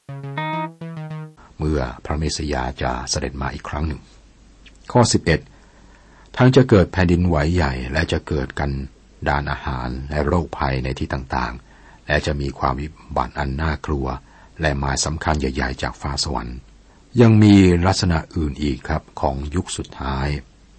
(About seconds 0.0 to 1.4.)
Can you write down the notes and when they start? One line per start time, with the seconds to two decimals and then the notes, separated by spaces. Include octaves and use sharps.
0.09 C#3
0.23 C#3
0.37 D#3 D#4
0.53 E3
0.81 E3
0.97 D#3
1.10 D#3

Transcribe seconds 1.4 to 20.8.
เมื่อพระเมสยาจะเสด็จมาอีกครั้งหนึ่งข้อ 11 ทั้งจะเกิดแผ่นดินไหวใหญ่และจะเกิดกัน ดานอาหารและโรคภัยในที่ต่างๆ และจะมีความวิบัติอันน่ากลัวและหมายสำคัญใหญ่ ๆ จากฟ้าสวรรค์ยังมีลักษณะอื่นอีกครับของยุคสุดท้าย